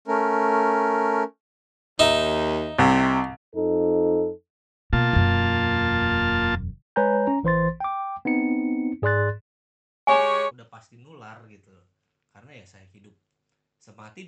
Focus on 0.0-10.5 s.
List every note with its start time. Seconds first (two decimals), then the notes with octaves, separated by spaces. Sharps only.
0.08 A3 C#4 A#4
1.99 D#2 D#4 E5
2.78 C2 C3
3.55 F2 D#4 A4
4.93 B2 A#3 F4 A5
5.13 E1 F#2
6.96 G#3 B4 C#5 G#5 A#5 G6
7.27 C#4 A#5
7.43 A1 E3 C5 C6 A6
7.80 G5 D6
8.25 B3 C4 D#4 C#7
9.02 G#2 G#4 D5 C6 F#6 A6
10.07 G#3 G4 C#5 G#5 A#5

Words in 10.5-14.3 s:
udah pasti nular gitu karena ya saya hidup semati